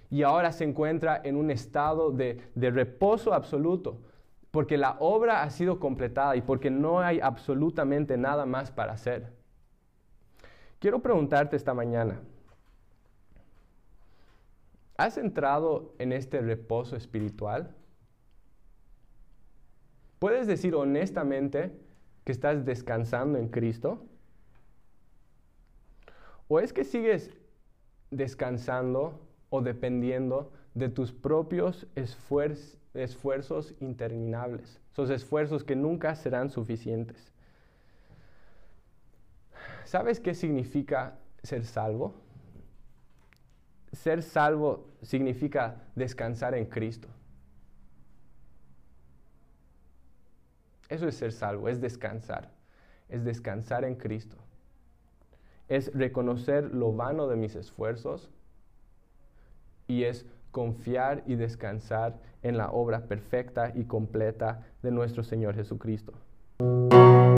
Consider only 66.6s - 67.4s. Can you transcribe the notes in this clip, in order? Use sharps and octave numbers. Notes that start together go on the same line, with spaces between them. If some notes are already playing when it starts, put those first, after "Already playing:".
Already playing: B2
B2 F#3